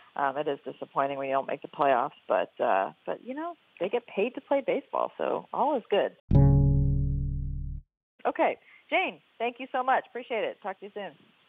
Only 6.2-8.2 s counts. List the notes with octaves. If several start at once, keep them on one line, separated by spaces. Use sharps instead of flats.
D1 C#3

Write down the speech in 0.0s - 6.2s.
Um, it is disappointing when you don't make the playoffs, but uh, but you know they get paid to play baseball, so all is good.